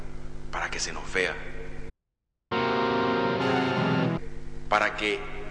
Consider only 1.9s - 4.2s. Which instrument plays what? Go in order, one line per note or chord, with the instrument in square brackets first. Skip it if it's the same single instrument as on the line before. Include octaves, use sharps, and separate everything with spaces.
[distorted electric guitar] C3 F#3 [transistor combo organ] A#3 A#4 C5
[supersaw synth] C4 G#4 F#5 [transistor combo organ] A5 F6
[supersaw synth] B2 E3 G#3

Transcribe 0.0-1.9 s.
para que se nos vea,